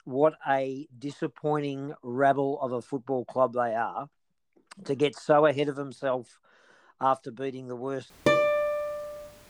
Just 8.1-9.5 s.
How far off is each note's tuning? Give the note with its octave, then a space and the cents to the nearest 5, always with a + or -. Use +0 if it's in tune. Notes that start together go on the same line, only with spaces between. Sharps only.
D5 +15